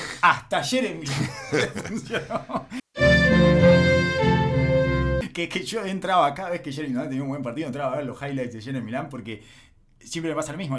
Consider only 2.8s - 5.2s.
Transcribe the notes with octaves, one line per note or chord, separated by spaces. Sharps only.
D2 C3 F3 D5
D2 D3 F3 C5
F2 C3 F3 C5
F2 F3
D2 C3 F3 A4
D2 C3 F3 C5
C2 C3 F3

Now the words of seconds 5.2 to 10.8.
Que, que yo entraba cada vez que Jeremy Lamb tenía un buen partido, entraba a ver los highlights de Jeremy Lamb porque siempre me pasa lo mismo.